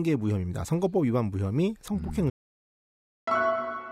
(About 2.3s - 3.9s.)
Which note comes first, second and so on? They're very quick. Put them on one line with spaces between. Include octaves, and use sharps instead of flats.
E5 C#6 F#6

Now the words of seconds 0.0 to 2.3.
게 무혐의입니다. 선거법 위반 무혐의, 성폭행 음.